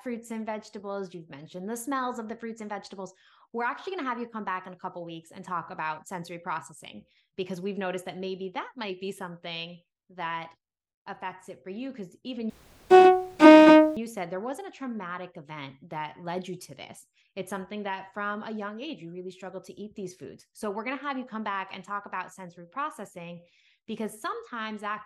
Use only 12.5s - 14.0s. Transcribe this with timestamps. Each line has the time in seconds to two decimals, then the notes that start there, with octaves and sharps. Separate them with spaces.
12.91 F#4
13.40 D#4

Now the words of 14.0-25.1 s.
you said there wasn't a traumatic event that led you to this it's something that from a young age you really struggled to eat these foods so we're going to have you come back and talk about sensory processing because sometimes that